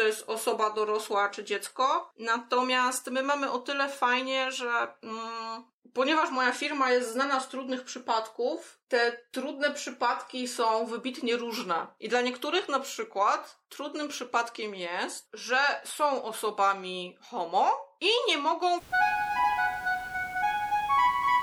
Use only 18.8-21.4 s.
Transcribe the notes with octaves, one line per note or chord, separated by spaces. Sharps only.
F#5
G#5
G#5
B5
G#5
F#5
F#5
F#5
F#5
G#5
G#5
C#6
B5
C#6
B5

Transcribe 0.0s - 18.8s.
jest osoba dorosła, czy dziecko. Natomiast my mamy o tyle fajnie, że mm, ponieważ moja firma jest znana z trudnych przypadków, te trudne przypadki są wybitnie różne. I dla niektórych na przykład trudnym przypadkiem jest, że są osobami homo, i nie mogą